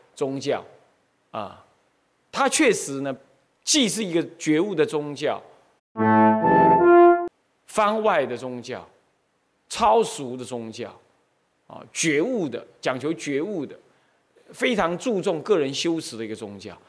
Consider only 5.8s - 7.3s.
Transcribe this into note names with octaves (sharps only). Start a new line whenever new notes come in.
A2 A3
F#1 C3 E3 A5
F4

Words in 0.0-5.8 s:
宗教，啊，它确实呢，既是一个觉悟的宗教，